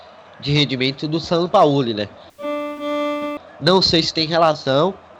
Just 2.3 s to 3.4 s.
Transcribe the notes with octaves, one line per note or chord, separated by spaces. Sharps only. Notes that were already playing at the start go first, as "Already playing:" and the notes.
D4
D4